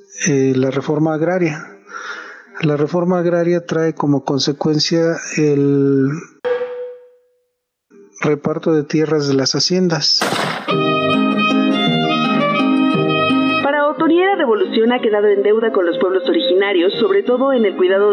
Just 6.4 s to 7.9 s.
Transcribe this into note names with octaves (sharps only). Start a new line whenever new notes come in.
B4